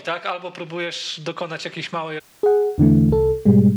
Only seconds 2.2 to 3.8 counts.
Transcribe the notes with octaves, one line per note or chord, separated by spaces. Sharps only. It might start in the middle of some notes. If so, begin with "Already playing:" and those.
G#4 F#5
E2 D3 E3 A3
C2 A4
G#2 B2 G3 G#3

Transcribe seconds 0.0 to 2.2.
tak? Albo próbujesz dokonać jakiejś małej